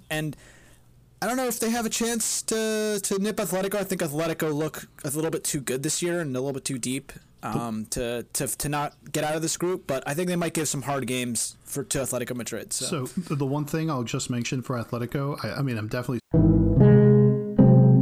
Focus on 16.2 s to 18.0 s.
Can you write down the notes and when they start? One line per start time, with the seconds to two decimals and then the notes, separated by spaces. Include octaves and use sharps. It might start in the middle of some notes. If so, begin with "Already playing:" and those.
16.34 G#1 D#3 E3
16.76 C3 G#3
17.59 C3 F#3 G#3 C4